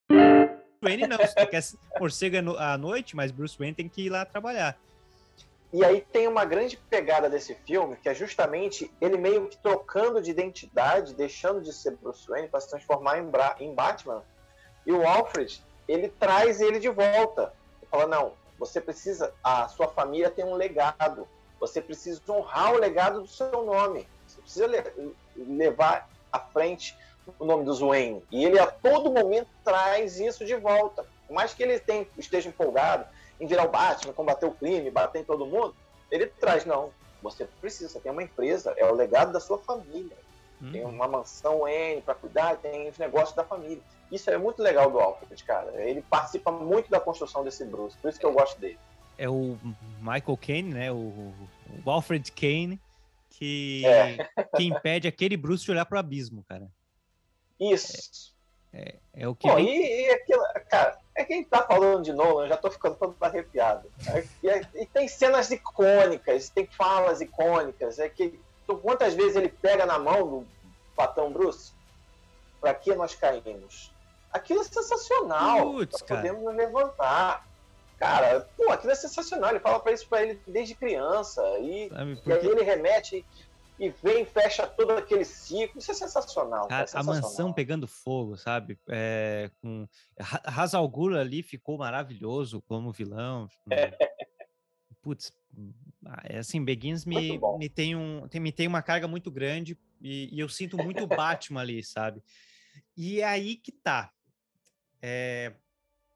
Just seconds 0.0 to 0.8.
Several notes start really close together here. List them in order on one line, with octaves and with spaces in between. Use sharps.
D4 G4 D#5 F5 A4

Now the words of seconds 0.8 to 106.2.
Wayne não. Você quer morcego é à noite, mas Bruce Wayne tem que ir lá trabalhar. E aí tem uma grande pegada desse filme, que é justamente ele meio que trocando de identidade, deixando de ser Bruce Wayne para se transformar em, Bra- em Batman. E o Alfred, ele traz ele de volta. Ele fala, não, você precisa, a sua família tem um legado. Você precisa honrar o legado do seu nome. Você precisa le- levar à frente o nome dos Wayne. E ele a todo momento traz isso de volta. Por mais que ele tenha, esteja empolgado em virar o Batman, combater o crime, bater em todo mundo, ele traz, não, você precisa, tem uma empresa, é o legado da sua família. Tem Hum, uma mansão N para cuidar, tem os negócios da família. Isso é muito legal do Alfred, cara. Ele participa muito da construção desse Bruce, por isso que eu gosto dele. É o Michael Caine, né? O, o Alfred Caine, que, É. que impede aquele Bruce de olhar pro abismo, cara. Isso. É o que Pô, vem- e, e aquilo, cara, é que a gente tá falando de Nolan, eu já tô ficando todo arrepiado. É, E, é- e tem cenas icônicas, tem falas icônicas. É que quantas vezes ele pega na mão do Patão Bruce? Pra que nós caímos? Aquilo é sensacional. Putz, podemos nos levantar. Cara, pô, aquilo é sensacional. Ele fala pra isso pra ele desde criança. E, e aí ele remete e vem fecha todo aquele ciclo. Isso é sensacional. Cara, é a sensacional. mansão pegando fogo, sabe? É, com Ra- Ra's al Ghul ali ficou maravilhoso como vilão. Putz, ah, é assim, Begins me, me tem um tem, me tem uma carga muito grande e, e eu sinto muito Batman ali, sabe? E é aí que tá. É,